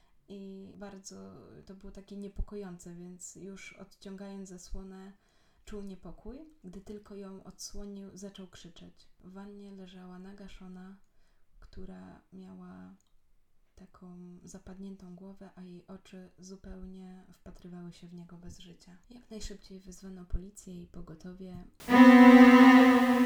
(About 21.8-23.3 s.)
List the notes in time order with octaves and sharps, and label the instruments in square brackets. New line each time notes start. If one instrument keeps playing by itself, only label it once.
[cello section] B3 C4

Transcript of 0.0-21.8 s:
i bardzo to było takie niepokojące, więc już odciągając zasłonę czuł niepokój. Gdy tylko ją odsłonił, zaczął krzyczeć. W wannie leżała nagaszona, która miała taką zapadniętą głowę, a jej oczy zupełnie wpatrywały się w niego bez życia. Jak najszybciej wezwano policję i pogotowie.